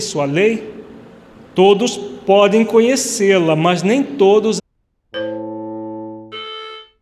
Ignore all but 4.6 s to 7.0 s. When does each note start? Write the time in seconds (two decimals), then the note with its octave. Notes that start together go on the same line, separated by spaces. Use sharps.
5.14 A2 C5
6.32 A4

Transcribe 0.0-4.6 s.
sua lei? Todos podem conhecê-la, mas nem todos